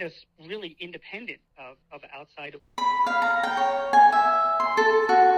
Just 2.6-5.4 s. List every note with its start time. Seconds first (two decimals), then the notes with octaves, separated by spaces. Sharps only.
2.78 B5
3.06 F5
3.22 A#5
3.43 G5
3.57 C#5
3.93 G#5
4.12 E5
4.60 C6
4.77 A4
5.09 F#4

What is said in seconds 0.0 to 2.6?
us really independent of, of outside